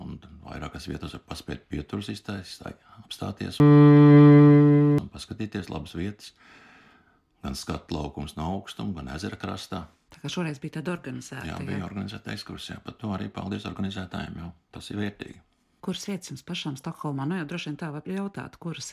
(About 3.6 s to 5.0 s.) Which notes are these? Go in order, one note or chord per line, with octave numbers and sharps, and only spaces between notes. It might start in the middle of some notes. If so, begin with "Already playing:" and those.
Already playing: D3